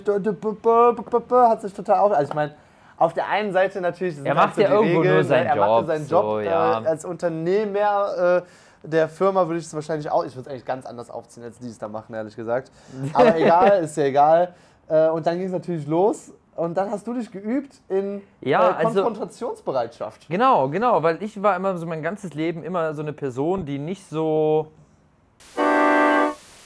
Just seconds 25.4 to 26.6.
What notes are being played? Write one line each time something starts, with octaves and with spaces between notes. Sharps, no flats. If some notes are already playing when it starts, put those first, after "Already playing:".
B3 D4 E4 F#4 G4 C5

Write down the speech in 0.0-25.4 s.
ba, ba, ba, ba, ba, hat sich total auf. Also ich meine, auf der einen Seite natürlich, das Er sind halt macht ja irgendwo nur Regeln, seinen ne? er macht ja Job, seinen Job so, äh, ja. als Unternehmer äh, der Firma würde ich es wahrscheinlich auch, ich würde es eigentlich ganz anders aufziehen, als die es da machen, ehrlich gesagt. Aber egal, ist ja egal. Äh, und dann ging es natürlich los. Und dann hast du dich geübt in Ja, äh, also- Konfrontationsbereitschaft. Genau, genau, weil ich war immer so mein ganzes Leben immer so eine Person, die nicht so